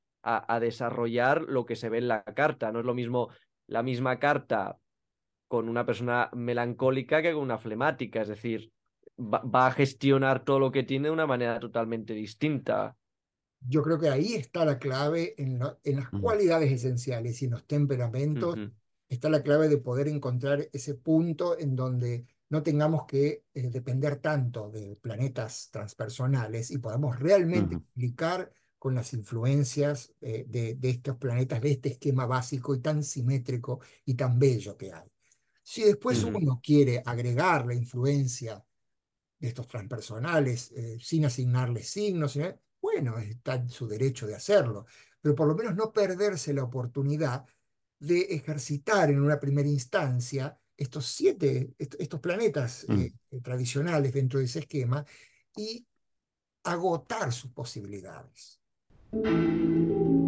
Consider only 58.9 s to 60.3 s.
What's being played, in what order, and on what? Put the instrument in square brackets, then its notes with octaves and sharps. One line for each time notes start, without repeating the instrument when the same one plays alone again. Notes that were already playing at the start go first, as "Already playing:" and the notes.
[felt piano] A3
E3
E3
E3
E3
G4
C#4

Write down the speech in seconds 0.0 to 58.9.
a, desarrollar lo que se ve en la carta. No es lo mismo la misma carta con una persona melancólica que con una flemática, es decir, va, a gestionar todo lo que tiene de una manera totalmente distinta. Yo creo que ahí está la clave en, en las cualidades esenciales y en los temperamentos. Está la clave de poder encontrar ese punto en donde no tengamos que eh, depender tanto de planetas transpersonales y podamos realmente explicar con las influencias eh, de, estos planetas, de este esquema básico y tan simétrico y tan bello que hay. Si después uno quiere agregar la influencia de estos transpersonales eh, sin asignarles signos, bueno, está en su derecho de hacerlo, pero por lo menos no perderse la oportunidad de ejercitar en una primera instancia estos siete, estos planetas mm. eh, tradicionales dentro de ese esquema y agotar sus posibilidades.